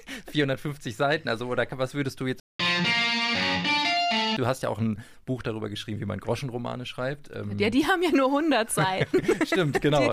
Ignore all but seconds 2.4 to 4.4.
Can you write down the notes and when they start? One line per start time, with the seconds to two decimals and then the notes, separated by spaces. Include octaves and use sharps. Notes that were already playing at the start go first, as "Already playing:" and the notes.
2.60 F3
2.85 A#3
3.35 F#2
3.65 D4
3.85 F5
4.11 A3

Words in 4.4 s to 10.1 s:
Du hast ja auch ein Buch darüber geschrieben, wie man Groschenromane schreibt. Ähm ja, die haben ja nur 100 Seiten. Stimmt, genau.